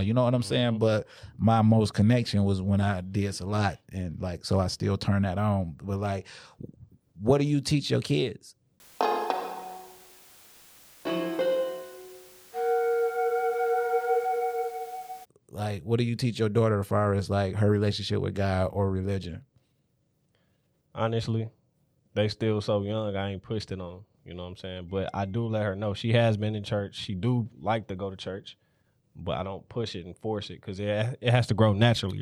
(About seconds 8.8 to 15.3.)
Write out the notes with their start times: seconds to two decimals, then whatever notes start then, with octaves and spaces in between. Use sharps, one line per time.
9.01 A3 F4 G#4
9.30 F#3
11.05 F3 F#3 E4 F#4
11.39 F#4 C5
12.54 A#4 F#5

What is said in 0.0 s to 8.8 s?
You know what I'm saying? But my most connection was when I did a lot, and like so I still turn that on. But like, what do you teach your kids?